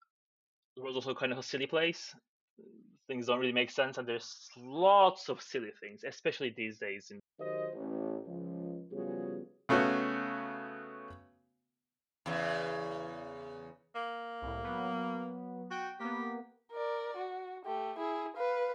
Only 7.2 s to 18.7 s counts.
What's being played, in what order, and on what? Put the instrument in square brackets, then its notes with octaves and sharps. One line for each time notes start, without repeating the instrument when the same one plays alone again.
[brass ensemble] D#3 F#3 G4 C5 D#5
A1
C#2 F3
C#3 F3 G3 B3 F#4 G#4
[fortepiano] C#3 A3 B3 C#4 F#4
[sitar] E2 C#3
[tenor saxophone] A#3
[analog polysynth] C2 A2
F#3 B3
[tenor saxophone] F#4 [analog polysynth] G5
[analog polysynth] A#3 B3 [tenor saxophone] G4
[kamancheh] A#4 D5
F#4
A3 G4
E4 G#4
B4 F5